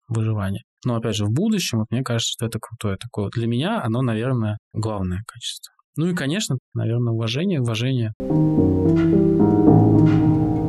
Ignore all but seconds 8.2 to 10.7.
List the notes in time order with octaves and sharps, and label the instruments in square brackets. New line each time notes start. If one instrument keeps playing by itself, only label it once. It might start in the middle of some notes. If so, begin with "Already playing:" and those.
Already playing: [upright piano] G3 C4
D#3
F#2
E3
G3
G#2
A1
D#3
E1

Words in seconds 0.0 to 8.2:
выживания. Но, опять же, в будущем, вот мне кажется, что это крутое такое. Для меня оно, наверное, главное качество. Ну и, конечно, наверное, уважение, уважение